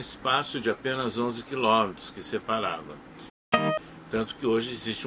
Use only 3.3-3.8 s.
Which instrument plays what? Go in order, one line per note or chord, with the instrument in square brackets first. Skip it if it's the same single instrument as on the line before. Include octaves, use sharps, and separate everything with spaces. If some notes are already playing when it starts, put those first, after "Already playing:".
[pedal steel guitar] D#3 G3 A#3 D#5